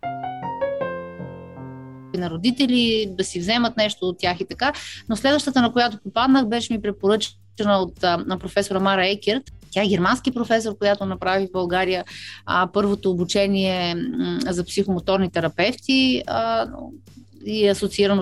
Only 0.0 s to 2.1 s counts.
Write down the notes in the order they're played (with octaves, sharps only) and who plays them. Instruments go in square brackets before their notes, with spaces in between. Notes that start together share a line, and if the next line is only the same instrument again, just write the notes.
[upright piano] C3 F5
F#5
F1 A#5
C#5
F2 C5
F1
C3